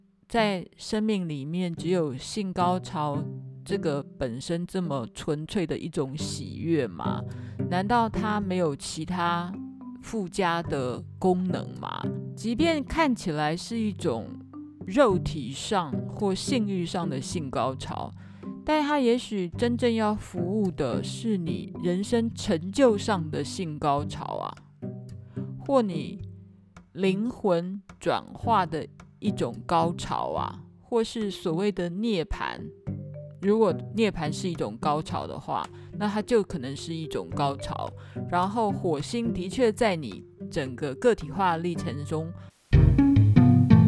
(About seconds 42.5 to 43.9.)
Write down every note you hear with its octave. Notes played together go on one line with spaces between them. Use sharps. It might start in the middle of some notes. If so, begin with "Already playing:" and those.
A1 F2 C3 D#3
C#4
G#2
G#2 C3 F3 B3
G2 A#2 E3 A3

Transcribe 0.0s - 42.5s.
在生命里面只有性高潮。这个本身这么纯粹的一种喜悦吗？难道它没有其他附加的功能吗？即便看起来是一种肉体上或性欲上的性高潮，但它也许真正要服务的是你人生成就上的性高潮啊，或你灵魂转化的一种高潮啊，或是所谓的涅槃。如果涅槃是一种高潮的话，那它就可能是一种高潮。然后火星的确在你整个个体化历程中，